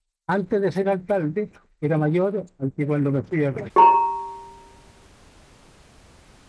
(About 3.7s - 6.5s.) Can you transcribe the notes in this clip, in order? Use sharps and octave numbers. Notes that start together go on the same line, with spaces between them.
G4 A#5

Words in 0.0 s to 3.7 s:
antes de ser alcalde, era mayor al que cuando me fui a...